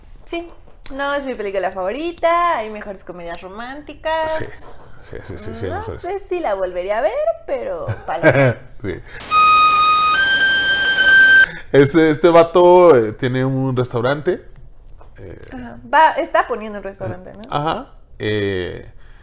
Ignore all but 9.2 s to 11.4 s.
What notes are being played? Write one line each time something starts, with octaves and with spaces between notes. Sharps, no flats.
D#6
D#6
G6
G6